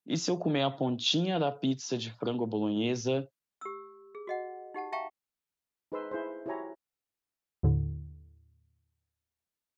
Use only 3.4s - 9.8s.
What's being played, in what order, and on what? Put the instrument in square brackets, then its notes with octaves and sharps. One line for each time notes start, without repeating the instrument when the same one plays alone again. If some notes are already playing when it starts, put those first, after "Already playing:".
[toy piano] G4 E6
G#4
F#4 D#5 F#5
D#4 G4 F#5 A5
E5 F5 G5 A5 A#5 C#6
[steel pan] D#4 G#4 B4 C5 C6 E6
E4 G#4 C5
E4 F#4 G4 C#5 G#5 A#5
[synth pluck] D#2 A2 D3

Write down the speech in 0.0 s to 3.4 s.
E se eu comer a pontinha da pizza de frango bolonhesa,